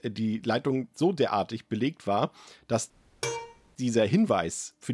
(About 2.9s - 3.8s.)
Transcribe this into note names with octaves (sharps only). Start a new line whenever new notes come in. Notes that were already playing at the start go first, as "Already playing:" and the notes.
A#4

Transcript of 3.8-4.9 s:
dieser Hinweis für